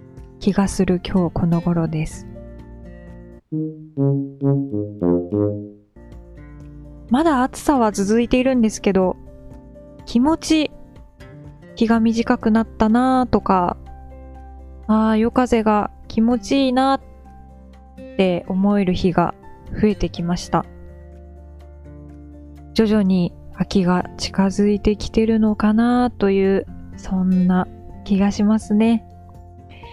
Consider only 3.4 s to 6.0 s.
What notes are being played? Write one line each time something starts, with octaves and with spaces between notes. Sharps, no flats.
D#3
C#3
C#3
G#2
F2
G#2